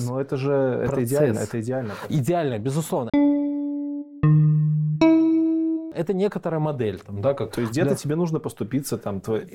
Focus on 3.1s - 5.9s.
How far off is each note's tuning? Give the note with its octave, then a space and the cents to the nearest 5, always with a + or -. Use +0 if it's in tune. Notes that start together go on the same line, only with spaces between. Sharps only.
D4 -35
D#3 -35
E4 -35